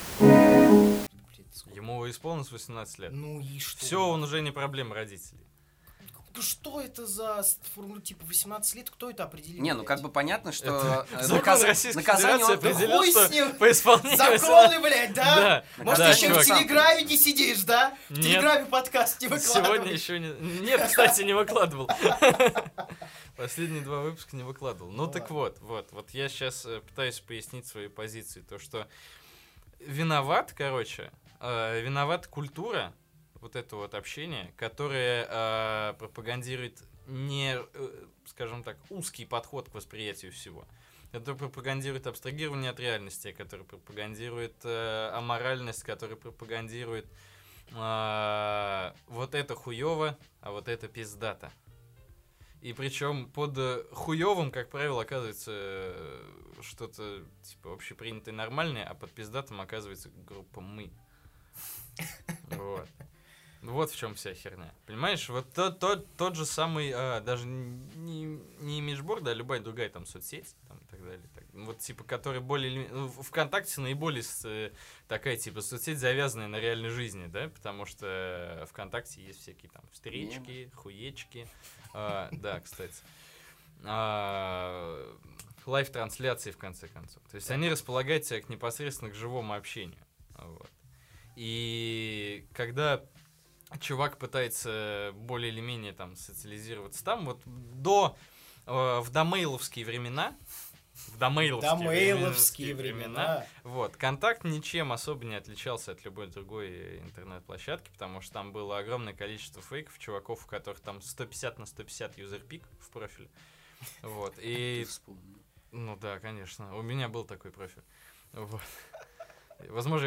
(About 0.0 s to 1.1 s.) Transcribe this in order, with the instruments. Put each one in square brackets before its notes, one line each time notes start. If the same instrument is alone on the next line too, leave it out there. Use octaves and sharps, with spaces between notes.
[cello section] C#3 B3 D#4 [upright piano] G#3
[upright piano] G#3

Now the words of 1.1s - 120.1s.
Блядь, сколько? Ему исполнилось 18 лет. Ну и что? Все, он уже не проблема родителей. Ну что это за формулу типа 18 лет? Кто это определил? Не, ну как бы понятно, что Это э, Закон Российской наказание Федерации он- Да определил, хуй что с ним! по исполнению... Законы, блядь, да? Да. Может, да, еще чувак. в Телеграме не сидишь, да? В Нет. Телеграме подкаст не выкладываешь. Сегодня еще не... Нет, кстати, не выкладывал. Последние два выпуска не выкладывал. Ну Ну так вот, вот. Вот я сейчас пытаюсь пояснить свои позиции. То, что виноват, короче, э, виноват культура, вот это вот общение, которое э, пропагандирует не, э, скажем так, узкий подход к восприятию всего. Это пропагандирует абстрагирование от реальности, который пропагандирует э, аморальность, который пропагандирует а, вот это хуево, а вот это пиздата. И причем под э, хуевым, как правило, оказывается э, что-то типа общепринятое нормальное, а под пиздатом оказывается группа мы. Вот. Вот в чем вся херня. Понимаешь, вот тот, тот, тот же самый, а, даже не, не имиджборд, а любая другая там соцсеть там, и так далее. так, ну, вот типа, который более... ну, ВКонтакте наиболее э, такая типа соцсеть, завязанная на реальной жизни, да, потому что ВКонтакте есть всякие там встречки, хуечки. А, да, кстати. А, Лайв-трансляции, в конце концов. То есть они располагают тебя к непосредственно к живому общению. Вот. И когда чувак пытается более или менее там социализироваться там, вот до э, в домейловские времена, в домейловские, Домейловские времена, времена. вот, контакт ничем особо не отличался от любой другой интернет-площадки, потому что там было огромное количество фейков, чуваков, у которых там 150 на 150 юзерпик в профиле. Вот, и ну да, конечно. У меня был такой профиль. Вот. Возможно,